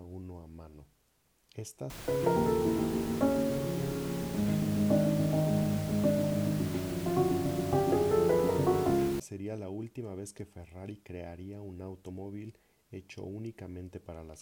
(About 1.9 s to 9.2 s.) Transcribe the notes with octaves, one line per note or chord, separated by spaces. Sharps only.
C#3 B4
F3 A#4
D#2
F3 A4
D#2 E4
D#2
D#2
D#2
D#2 C#4
D#2
C#3
F3
C#3
C#3
F3
D#2
G#2
D#3
G#2
G#2
D#3 D4
D#3
D#3
D#3
G#2
G#2
G#2
G#2
D#3 D4
D#3
G#2
D#3
F#2
F#2
F3
F3 F4
D3 F#4
F#2
D3
F#2
D3 G4
F#2
G#4
F#2
F3 A4
F3 B4
F#2
A#4
D3
F#2 F#4
C#2 F4